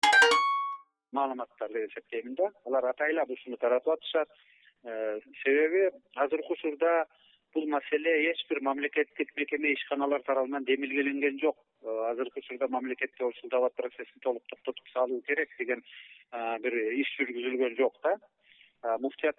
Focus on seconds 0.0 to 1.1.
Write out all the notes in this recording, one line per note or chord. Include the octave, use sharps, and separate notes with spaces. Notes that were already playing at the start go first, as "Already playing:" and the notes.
G#4
G5
A#4
C#6